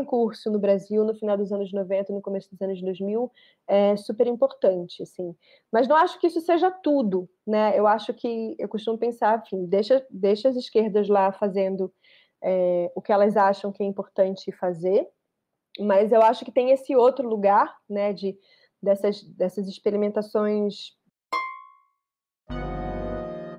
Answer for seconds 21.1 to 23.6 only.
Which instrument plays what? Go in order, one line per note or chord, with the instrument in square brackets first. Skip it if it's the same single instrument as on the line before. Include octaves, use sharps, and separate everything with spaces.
[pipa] C6 C#6
[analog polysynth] G1 B3 F#5 [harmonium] D#2 F3 D#5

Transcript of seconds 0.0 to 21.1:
em curso no Brasil no final dos anos 90, no começo dos anos 2000, é super importante, assim. Mas não acho que isso seja tudo, né? Eu acho que, eu costumo pensar, enfim, deixa, deixa as esquerdas lá fazendo é, o que elas acham que é importante fazer, mas eu acho que tem esse outro lugar, né, de, dessas, dessas experimentações